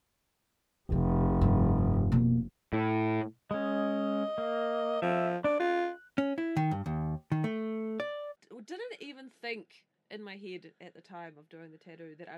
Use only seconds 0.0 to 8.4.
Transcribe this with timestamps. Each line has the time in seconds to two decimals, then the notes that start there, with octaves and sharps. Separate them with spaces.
0.92 F1 C3
1.41 G2
2.12 B2 A#3
2.73 A2
3.51 G#3 C#4 D#5
4.38 A#3
5.02 F3 E5
5.44 D4 D5
5.60 F4 F#6
6.18 C#4
6.38 E4
6.57 D#3
6.71 G2
6.86 D#2
7.32 D#3
7.44 A3
8.00 D5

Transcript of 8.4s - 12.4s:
didn't even think in my head at the time of doing the tattoo that I